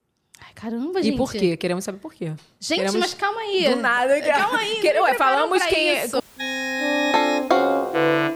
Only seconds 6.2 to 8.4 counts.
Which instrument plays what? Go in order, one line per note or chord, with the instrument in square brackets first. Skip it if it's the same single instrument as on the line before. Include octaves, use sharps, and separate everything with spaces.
[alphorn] C4 [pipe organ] G#5 A#6
[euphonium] D4
[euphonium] D4 [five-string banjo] F4 A4
[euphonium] C#2 [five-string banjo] C4 F#4 F5 [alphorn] C#4
[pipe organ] D3 [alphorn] E4 [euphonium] B4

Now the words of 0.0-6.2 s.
Caramba, gente. E por quê? Queremos saber por quê. Gente, Queremos- mas calma aí. Do nada. Calma aí. Quer- Ué, falamos quem, isso.